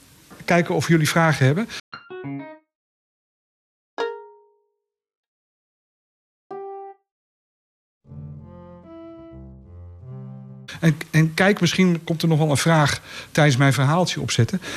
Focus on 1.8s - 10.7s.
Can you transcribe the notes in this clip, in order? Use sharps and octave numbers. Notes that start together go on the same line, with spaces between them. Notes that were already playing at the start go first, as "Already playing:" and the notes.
F6
F#4
C#3
D#4
G#4 A#4
G4
F1 D3
F3
E4
C2
F2
C3 G3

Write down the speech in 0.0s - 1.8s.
kijken of jullie vragen hebben.